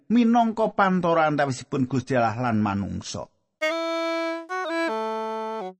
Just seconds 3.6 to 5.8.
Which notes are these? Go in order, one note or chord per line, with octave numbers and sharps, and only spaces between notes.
D#4
E4
F#4
D#4
E4
A3
F#3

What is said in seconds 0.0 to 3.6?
minangka pantora antawisipun Gusti Allah lan manungsa.